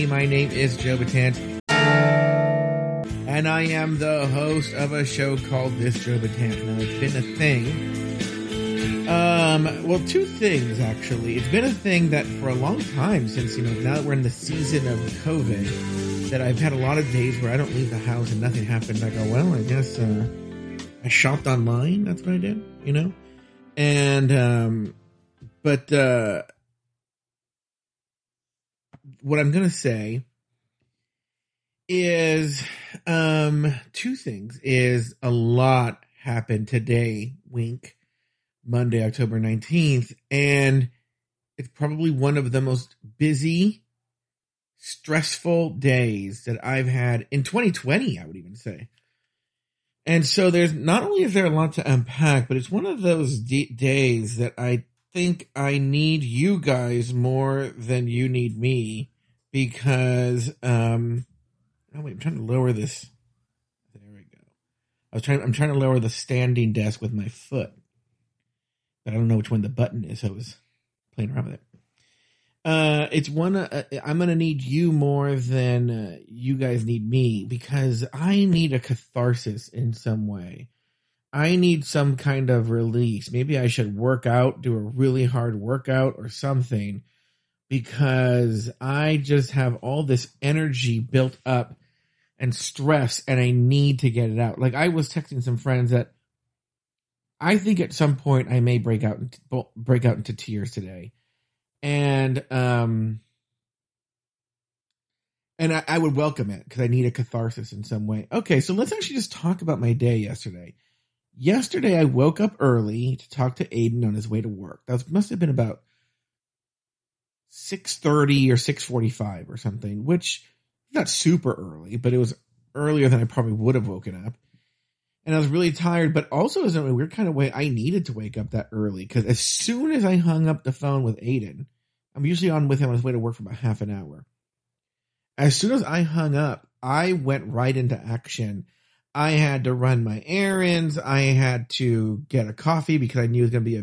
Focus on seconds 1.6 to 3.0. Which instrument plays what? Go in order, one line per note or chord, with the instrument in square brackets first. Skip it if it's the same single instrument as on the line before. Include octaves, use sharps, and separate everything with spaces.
[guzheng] D3 E3 A3 A#4